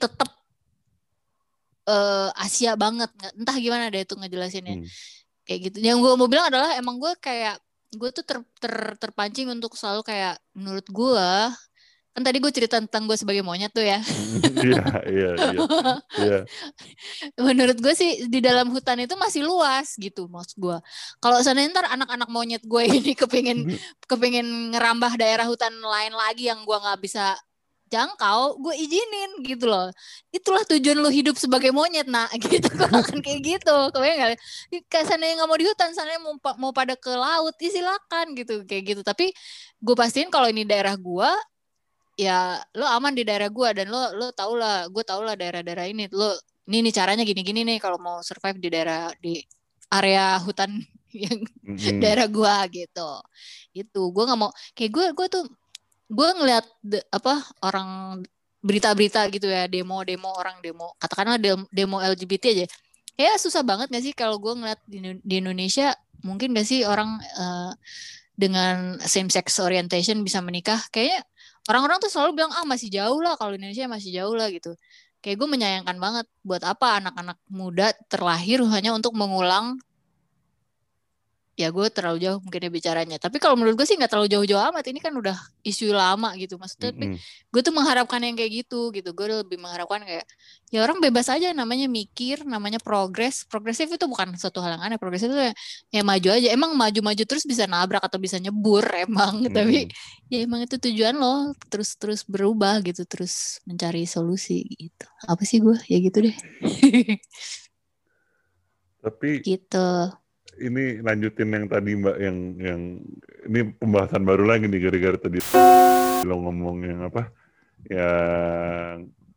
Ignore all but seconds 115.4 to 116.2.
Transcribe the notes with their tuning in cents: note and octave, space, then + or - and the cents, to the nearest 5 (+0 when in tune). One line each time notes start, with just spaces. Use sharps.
C4 +0 F#4 -25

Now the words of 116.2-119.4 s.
lo ngomong yang apa? Yang